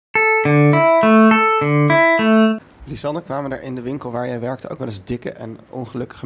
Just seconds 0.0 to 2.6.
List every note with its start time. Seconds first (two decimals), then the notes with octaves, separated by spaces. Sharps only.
0.15 A4
0.45 D3
0.73 E4
1.03 A3
1.31 A4
1.61 D3
1.90 E4
2.19 A3